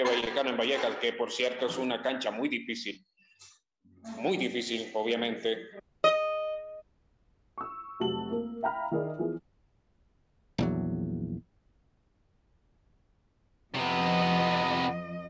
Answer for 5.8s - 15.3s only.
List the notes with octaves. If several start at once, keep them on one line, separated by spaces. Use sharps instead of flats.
D#5
C#6 E6
F1 C3 F#3 F#4 A5 F#7
A#3 A#4
E5 F5 G5 A#5 B5 F6
D#3 D#4 E4 G#4 A#4 D5
E3 F3 B3 G#4
A#1 E2 F#3
F2 C3 F3 B3 D#5